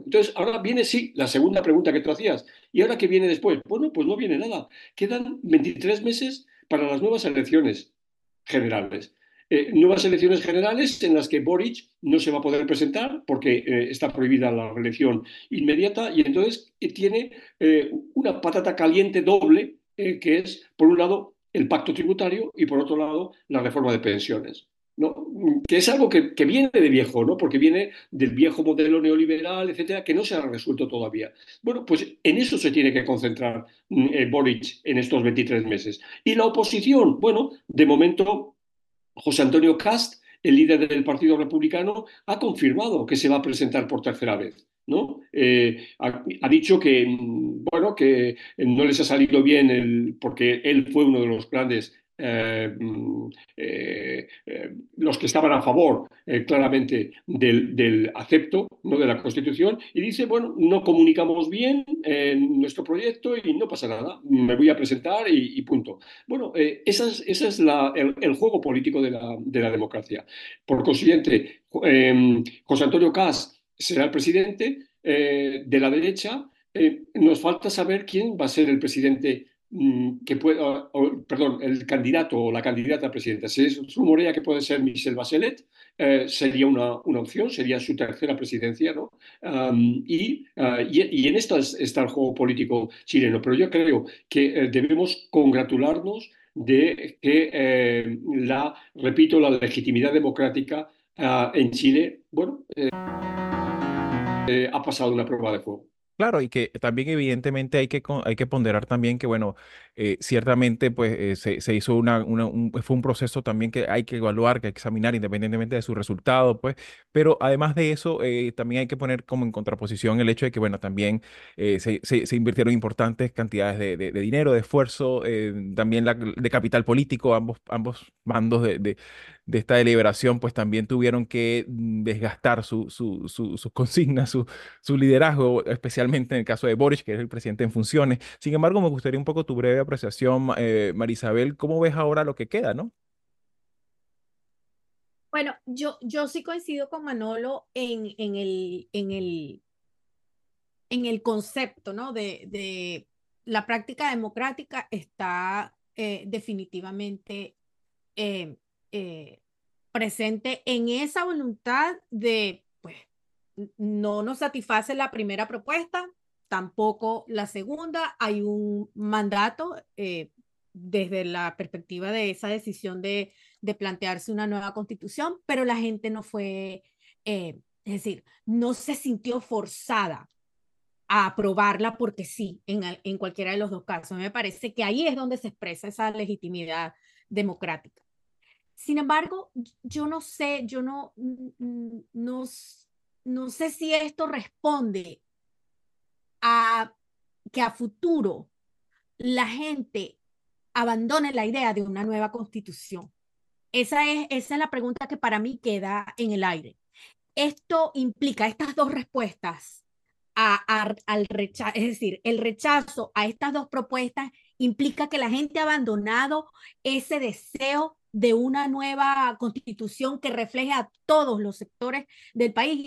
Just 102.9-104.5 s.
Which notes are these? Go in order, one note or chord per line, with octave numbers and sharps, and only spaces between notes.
F#3
E2
F#3
F#3
E2
E2
C#3
E2
B2
F#3